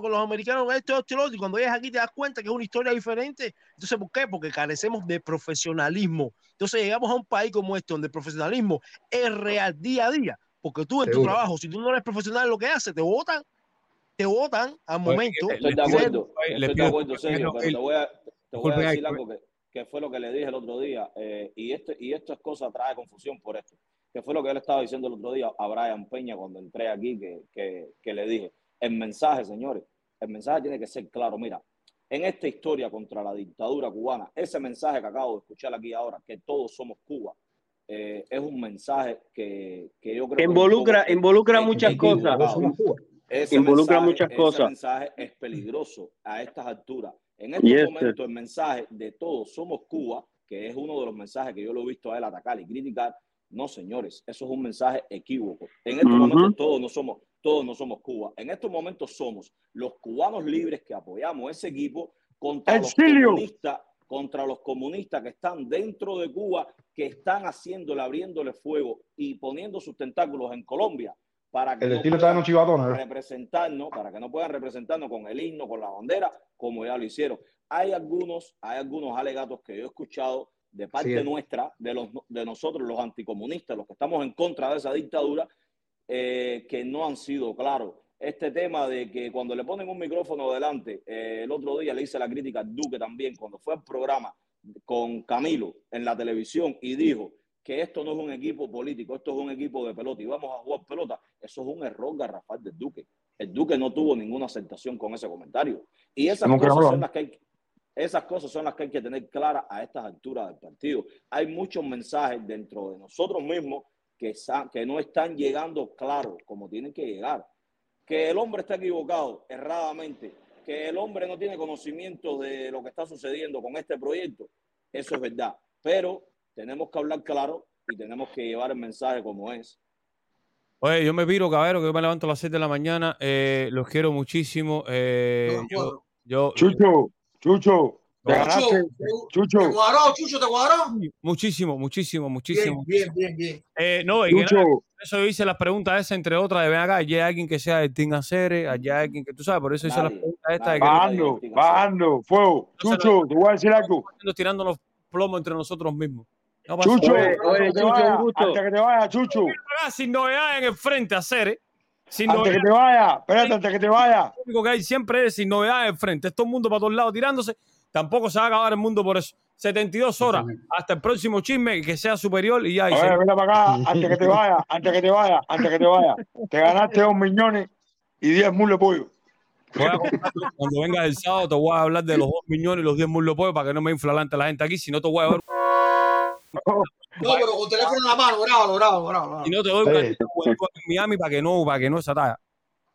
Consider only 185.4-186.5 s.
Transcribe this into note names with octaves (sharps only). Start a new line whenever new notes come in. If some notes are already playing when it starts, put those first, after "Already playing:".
F4 B4 C#5